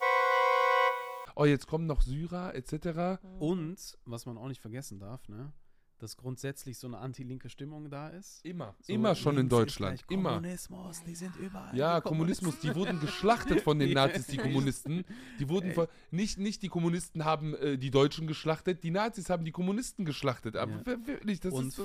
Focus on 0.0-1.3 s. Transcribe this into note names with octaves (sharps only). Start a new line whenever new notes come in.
B4 C5 F#5 B5 C#6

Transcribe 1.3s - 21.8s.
Oh, jetzt kommen noch Syrer, etc. Und, was man auch nicht vergessen darf, ne, dass grundsätzlich so eine anti-linke Stimmung da ist. Immer. So, Immer schon in Deutschland. Immer. Kommunismus, die sind überall. Ja, Kommunismus, die wurden geschlachtet von den. Nazis, die Kommunisten. Die wurden von, nicht, nicht die Kommunisten haben äh, die Deutschen geschlachtet, die Nazis haben die Kommunisten geschlachtet. Aber Ja. wirklich, das und ist so.